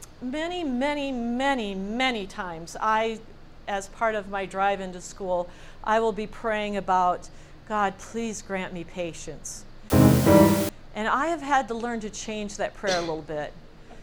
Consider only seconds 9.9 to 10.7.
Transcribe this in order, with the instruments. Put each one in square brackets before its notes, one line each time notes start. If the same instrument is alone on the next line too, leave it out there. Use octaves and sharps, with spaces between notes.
[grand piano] E2 C3 D#3 G#3 C4
G#2 E3 G3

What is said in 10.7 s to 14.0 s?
And I have had to learn to change that prayer a little bit.